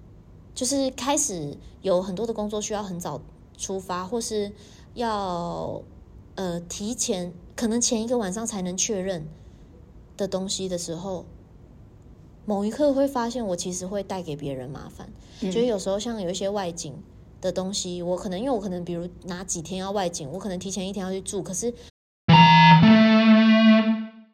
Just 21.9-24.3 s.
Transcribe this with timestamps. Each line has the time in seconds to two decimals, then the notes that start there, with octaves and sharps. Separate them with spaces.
22.29 E3 A#5
22.83 A3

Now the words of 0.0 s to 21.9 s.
就是开始有很多的工作需要很早出发，或是要呃提前，可能前一个晚上才能确认的东西的时候。某一刻会发现，我其实会带给别人麻烦。嗯、觉得有时候像有一些外景的东西，我可能因为我可能比如哪几天要外景，我可能提前一天要去住，可是